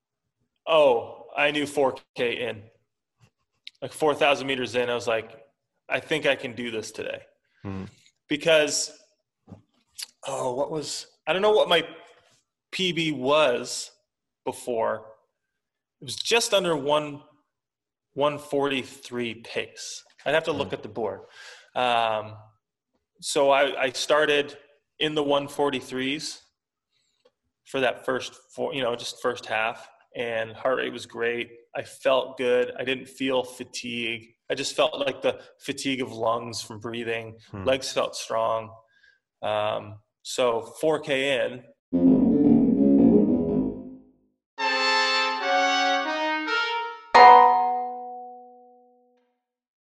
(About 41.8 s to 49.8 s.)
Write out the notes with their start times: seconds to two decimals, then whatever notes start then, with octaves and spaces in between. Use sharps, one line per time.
41.93 F2
42.06 G#1
42.18 F#1
42.31 D3
42.43 D#1
42.60 D1
42.76 C#2
42.98 A#1
43.12 G#2
43.27 E2
43.47 G#1
44.60 C4 G#4 A4 A5
45.40 C#4 G4 C#5 F#5
46.05 D#4
46.47 A4 A#4
47.14 B3 G#4 A#5 C6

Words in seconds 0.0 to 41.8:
Oh, I knew 4K in. Like 4,000 meters in, I was like, I think I can do this today. Hmm. Because, oh, what was, I don't know what my PB was before. It was just under one, 143 pace. I'd have to look hmm. at the board. Um, so I, I started in the 143s for that first four, you know, just first half and heart rate was great. I felt good. I didn't feel fatigue. I just felt like the fatigue of lungs from breathing. Hmm. Legs felt strong. Um, so 4K in,